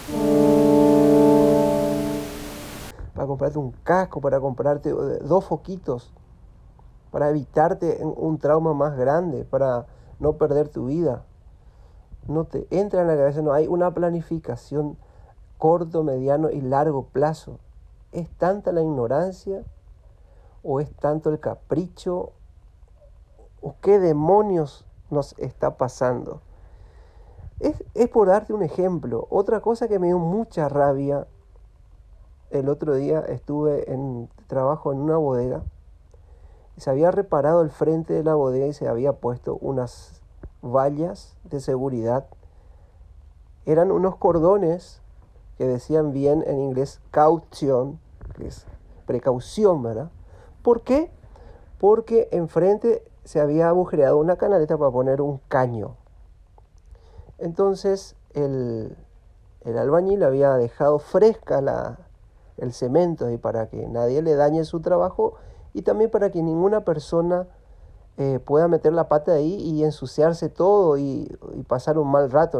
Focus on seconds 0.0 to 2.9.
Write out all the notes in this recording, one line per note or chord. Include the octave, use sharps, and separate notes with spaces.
D3 G#3 A3 D4